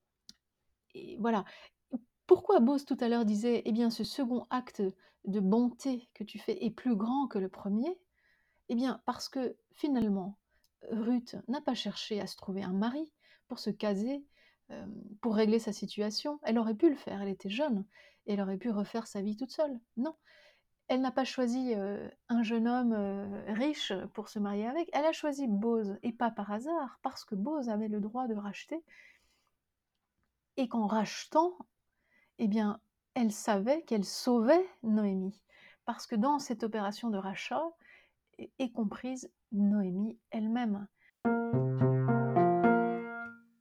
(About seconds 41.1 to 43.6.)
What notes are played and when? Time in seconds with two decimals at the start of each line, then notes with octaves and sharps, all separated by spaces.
41.25 A#3
41.53 C3
41.81 C3
42.08 A#3
42.36 F3
42.64 A#3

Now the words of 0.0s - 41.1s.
Et voilà. Pourquoi Bose tout à l'heure disait, eh bien, ce second acte de bonté que tu fais est plus grand que le premier? Eh bien, parce que finalement, Ruth n'a pas cherché à se trouver un mari pour se caser, euh, pour régler sa situation. Elle aurait pu le faire, elle était jeune, elle aurait pu refaire sa vie toute seule. Non, elle n'a pas choisi euh, un jeune homme euh, riche pour se marier avec, elle a choisi Bose, et pas par hasard, parce que Bose avait le droit de racheter, et qu'en rachetant, eh bien, elle savait qu'elle sauvait Noémie. Parce que dans cette opération de rachat, et comprise Noémie elle-même.